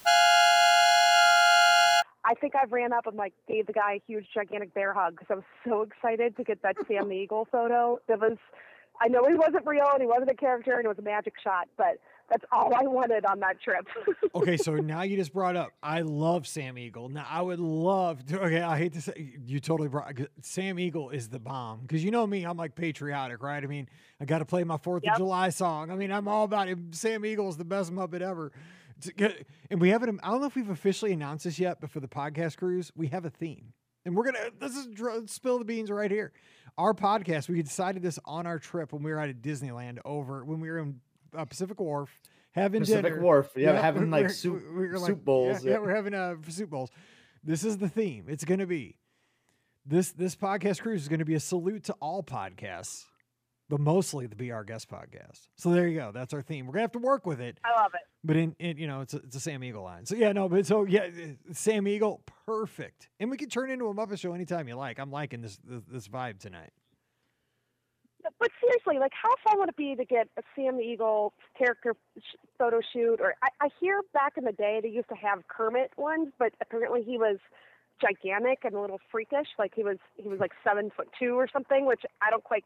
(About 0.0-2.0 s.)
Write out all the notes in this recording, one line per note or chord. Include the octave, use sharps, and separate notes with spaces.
F5 G#5 F6 F#6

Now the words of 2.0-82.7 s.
I think I ran up and like gave the guy a huge gigantic bear hug because I was so excited to get that Sam the Eagle photo. That was, I know he wasn't real and he wasn't a character and it was a magic shot, but that's all I wanted on that trip. okay, so now you just brought up. I love Sam Eagle. Now I would love to. Okay, I hate to say you totally brought Sam Eagle is the bomb because you know me. I'm like patriotic, right? I mean, I got to play my Fourth Yep. of July song. I mean, I'm all about it. Sam Eagle is the best Muppet ever. And we haven't. I don't know if we've officially announced this yet, but for the podcast cruise, we have a theme. And we're gonna this is spill the beans right here. Our podcast, we decided this on our trip when we were out at Disneyland over when we were in uh, Pacific Wharf having Pacific dinner. Wharf, yeah, having, we're- like, we're- soup- we're soup bowls, Yeah, yeah, yeah. we're having uh, soup bowls. This is the theme. It's going to be this this podcast cruise is going to be a salute to all podcasts, but mostly the Be Our Guest podcast. So there you go. That's our theme. We're gonna have to work with it, I love it. but in, in you know it's a, it's a Sam Eagle line. So yeah, no, but so yeah, uh, Sam Eagle, perfect. And we can turn into a Muppet show anytime you like. I'm liking this this, this vibe tonight. but seriously, like, how fun would it be to get a Sam Eagle character sh- photo shoot? Or I, I hear back in the day they used to have Kermit ones, but apparently he was gigantic and a little freakish. Like he was he was like seven foot two or something, which I don't quite